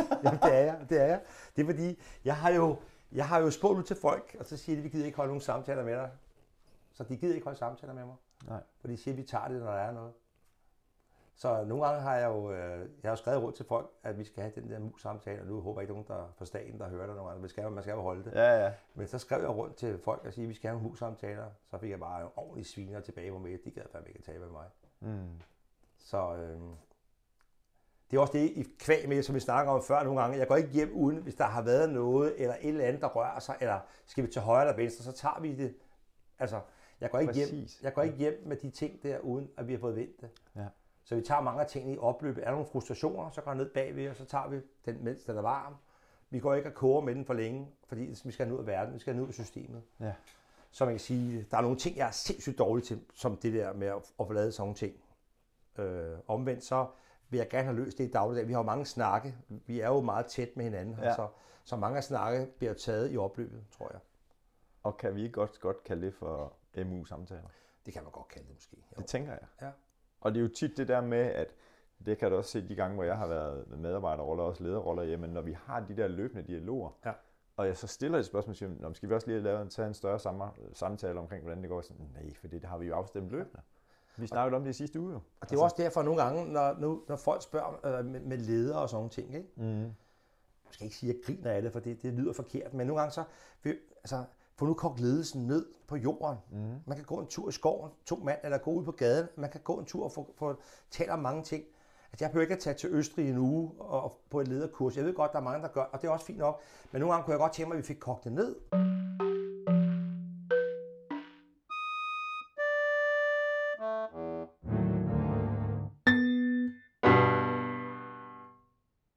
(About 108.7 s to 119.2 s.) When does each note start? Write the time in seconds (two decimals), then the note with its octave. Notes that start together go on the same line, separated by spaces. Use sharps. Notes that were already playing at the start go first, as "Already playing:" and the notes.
108.72 F#3
109.20 G4
109.67 F3
110.51 B4
111.11 D4
111.70 D#6
112.58 D5
113.79 A3
114.09 E2
114.65 D#2 A2 D3 D#3 F#3 A3
115.05 D2 G#2 D3 D#3 A3 A#3
116.07 B3 A6
117.03 G2 B2 B3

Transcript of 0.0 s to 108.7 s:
jamen det er jeg, det er jeg. Det er fordi, jeg har jo, jeg har jo spurgt ud til folk, og så siger de, vi gider ikke holde nogen samtaler med dig. Så de gider ikke holde samtaler med mig. Nej. For de siger, vi tager det, når der er noget. Så nogle gange har jeg jo, øh, jeg har jo skrevet rundt til folk, at vi skal have den der mus-samtale, og nu håber jeg ikke nogen der fra staten, der hører det nogle gange. Man skal, man skal jo holde det. Ja, ja. Men så skrev jeg rundt til folk og sige, at vi skal have nogle mus-samtaler. Så fik jeg bare en ordentlig sviner tilbage på mig. De gad fandme ikke at tale med mig. Mm. Så øh, det er også det i kvæg med, som vi snakker om før nogle gange. Jeg går ikke hjem uden, hvis der har været noget, eller et eller andet, der rører sig, eller skal vi til højre eller venstre, så tager vi det. Altså, jeg går ikke, hjem, Præcis. jeg går ikke hjem med de ting der, uden at vi har fået vendt det. Ja. Så vi tager mange af tingene i opløbet. Er der nogle frustrationer, så går jeg ned bagved, og så tager vi den, mens den er varm. Vi går ikke og koger med den for længe, fordi vi skal nå ud af verden, vi skal nå ud af systemet. Ja. Så man kan sige, der er nogle ting, jeg er sindssygt dårlig til, som det der med at, at få lavet sådan nogle ting. Øh, omvendt så vil jeg gerne have løst det i dagligdag. Vi har jo mange snakke. Vi er jo meget tæt med hinanden. Ja. Så, så mange af snakke bliver taget i opløbet, tror jeg. Og kan vi ikke godt, godt kalde det for MU-samtaler? Det kan man godt kalde det måske. Jo. Det tænker jeg. Ja. Og det er jo tit det der med, at det kan du også se de gange, hvor jeg har været med medarbejderroller og også lederroller, jamen når vi har de der løbende dialoger, Ja. og jeg så stiller et spørgsmål, siger, "Nå, men skal vi også lige lave en, tage en større samtale omkring, hvordan det går? Sådan, nej, for det har vi jo afstemt løbende. Vi snakkede om det i sidste uge jo. Og det er også derfor nogle gange, når, nu, når folk spørger øh, med, med ledere og sådan nogle ting, ikke? Mm. jeg skal ikke sige, at jeg griner af det, for det, det lyder forkert, men nogle gange så, vil- altså, få nu kogt ledelsen ned på jorden. Mm. Man kan gå en tur i skoven, to mand, eller gå ud på gaden, man kan gå en tur og få, få tale om mange ting. Altså, jeg behøver ikke at tage til Østrig en uge og, og på et lederkurs. Jeg ved godt, der er mange, der gør, og det er også fint nok. Men nogle gange kunne jeg godt tænke mig, at vi fik kogt det ned.